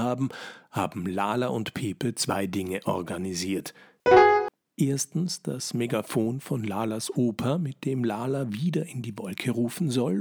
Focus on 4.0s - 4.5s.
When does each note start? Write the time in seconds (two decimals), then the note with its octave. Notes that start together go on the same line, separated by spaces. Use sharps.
4.06 B4
4.11 F#4
4.16 G#4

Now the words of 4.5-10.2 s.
Erstens das Megafon von Lalas Oper, mit dem Lala wieder in die Wolke rufen soll,